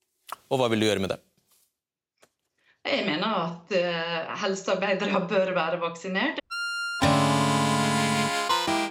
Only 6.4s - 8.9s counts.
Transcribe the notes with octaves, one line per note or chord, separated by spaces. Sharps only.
F6
G#2 D3 G#3 A3 C#4 F4 G5 B5
F3 B4 A#5 C6
G#3 A#3 E4 G4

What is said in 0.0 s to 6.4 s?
Og hva vil du gjøre med det? Jeg mener at uh, helsearbeidere bør være vaksinert.